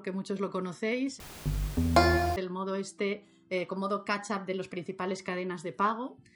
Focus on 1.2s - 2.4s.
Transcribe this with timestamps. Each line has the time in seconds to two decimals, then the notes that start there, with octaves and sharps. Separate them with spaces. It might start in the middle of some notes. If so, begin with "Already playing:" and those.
1.46 G1
1.77 E2
1.96 F4